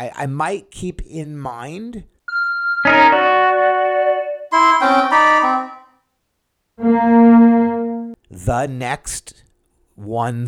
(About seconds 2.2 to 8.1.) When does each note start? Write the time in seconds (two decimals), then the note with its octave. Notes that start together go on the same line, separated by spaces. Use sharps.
2.28 F6
2.85 C#4 D#4 A#4
3.12 F#4 D5
4.52 E4 C6
4.81 C4 C#4 G5
5.11 D#4 D5 B5
5.43 C4
6.82 A#3